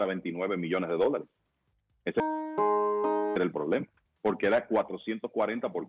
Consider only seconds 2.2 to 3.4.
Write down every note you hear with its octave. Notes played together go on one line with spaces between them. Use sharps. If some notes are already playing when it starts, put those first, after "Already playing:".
Already playing: D#4
G#3
D#4 D#5